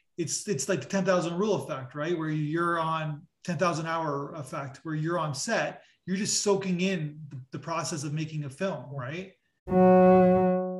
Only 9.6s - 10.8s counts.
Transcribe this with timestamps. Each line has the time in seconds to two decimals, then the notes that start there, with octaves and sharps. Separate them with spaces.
9.72 F#3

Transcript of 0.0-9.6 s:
it's it's like the 10,000 rule effect, right? Where you're on 10,000 hour effect where you're on set, you're just soaking in the, process of making a film, right?